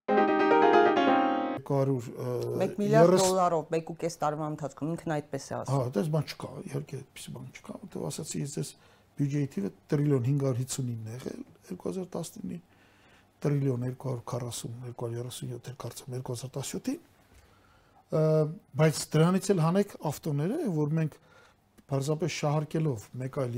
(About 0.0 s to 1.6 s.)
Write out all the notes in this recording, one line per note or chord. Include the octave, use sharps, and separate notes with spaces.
G#3 C4
D#4 G4
D#4 G4
D#4 G4
G4 A#4
F4 G#4
F4 G#4
D#4 G4
C#4 F4
C4 D#4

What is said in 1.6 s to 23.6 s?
200 1 միլիարդ դոլարով 1.5 տարվա ընթացքում ինքն այդպես է ասում։ Հա, դες բան չկա, իհարկե այդպես բան չկա, որտեղ ասացի ես դες բյուջեի թիվը տրիլիոն 559-ն եղել 2019-ին, տրիլիոն 240 237 կարծեմ 2017-ին։ Բայց դրանից էլ հանեք ավտոները, որ մենք բարձրապես շահարկելով մեկ այլ